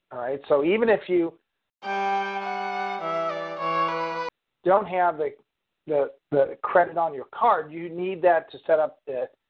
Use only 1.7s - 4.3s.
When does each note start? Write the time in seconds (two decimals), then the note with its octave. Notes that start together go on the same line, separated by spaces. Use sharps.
1.85 G3 G5
2.43 F#5
3.01 E3 E5
3.30 D5
3.59 E3 C#5
3.89 B4